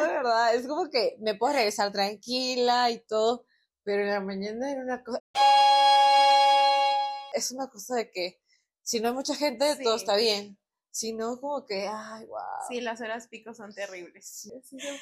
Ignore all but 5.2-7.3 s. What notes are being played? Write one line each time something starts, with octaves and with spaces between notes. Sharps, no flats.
C#5 G#5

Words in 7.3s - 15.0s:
es una cosa de que si no hay mucha gente, Sí. todo está bien. Si no, como que, ay, wow. Sí, las horas pico son terribles. Sí, sí se